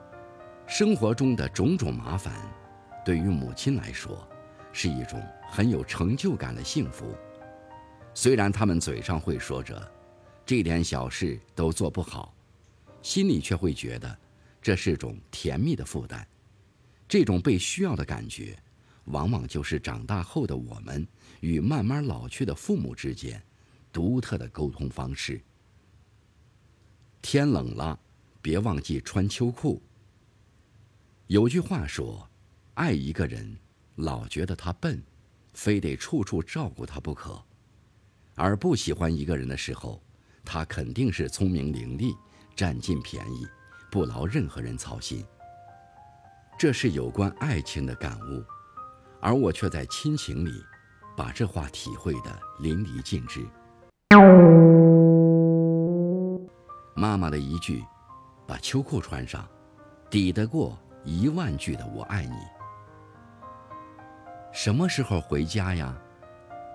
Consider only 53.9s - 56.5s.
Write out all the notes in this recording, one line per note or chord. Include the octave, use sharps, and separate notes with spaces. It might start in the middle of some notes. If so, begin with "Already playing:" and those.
G#3
G3
F#3
F3
E3
F3
F#3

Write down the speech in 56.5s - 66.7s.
妈妈的一句“把秋裤穿上”，抵得过一万句的“我爱你”。什么时候回家呀？